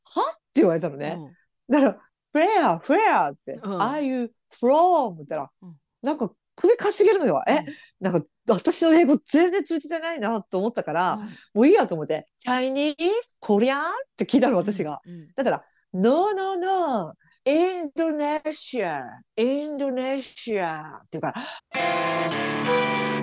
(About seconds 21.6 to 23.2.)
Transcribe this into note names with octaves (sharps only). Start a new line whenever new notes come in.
E3 C4 F4
A2 D3
D2 G4 B4 D7